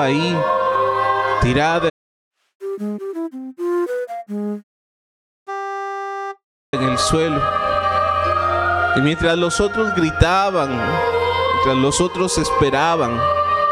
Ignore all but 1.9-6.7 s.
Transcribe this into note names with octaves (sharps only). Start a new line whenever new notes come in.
G4
G#3
G4
E4
C4
F4
B4
F5
G#3
G4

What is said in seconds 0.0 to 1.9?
ahí, tirada